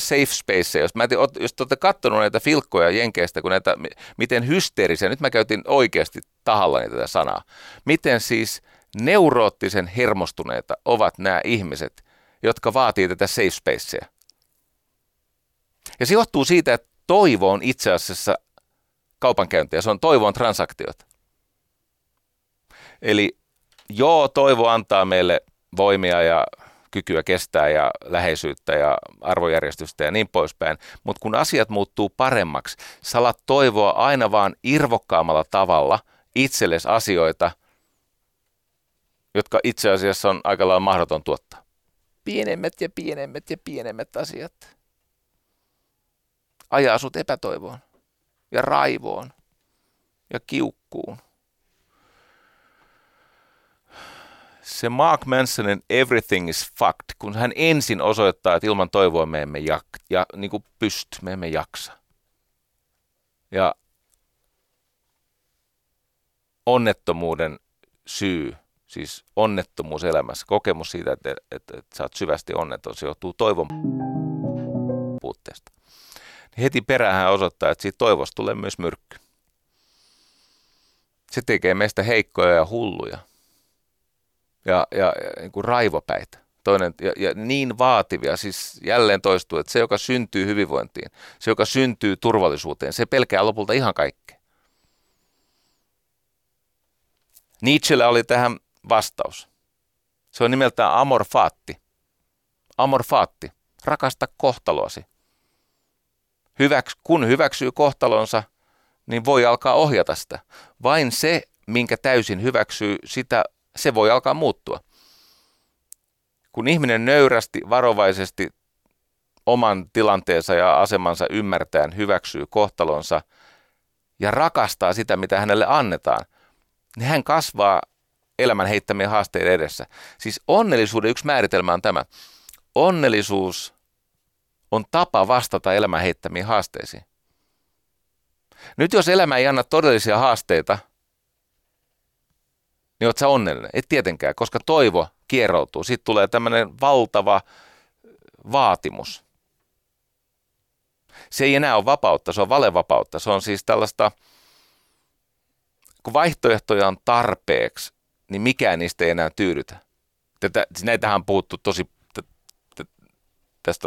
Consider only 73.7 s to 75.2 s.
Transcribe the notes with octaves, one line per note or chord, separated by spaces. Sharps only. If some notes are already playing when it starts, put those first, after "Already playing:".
Already playing: D#3 G#5
C3
G5
D#3
B2 C#5
C#5
B2
C5